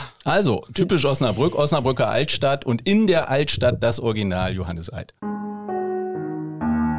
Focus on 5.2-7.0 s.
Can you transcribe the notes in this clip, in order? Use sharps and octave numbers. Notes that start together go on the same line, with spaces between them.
G#3
F#4
D#3
D#2